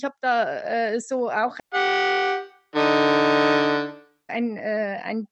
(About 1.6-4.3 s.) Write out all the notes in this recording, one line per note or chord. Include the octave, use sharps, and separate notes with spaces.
G4 F#5
D3 D#4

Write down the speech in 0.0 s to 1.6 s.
habe da äh, so auch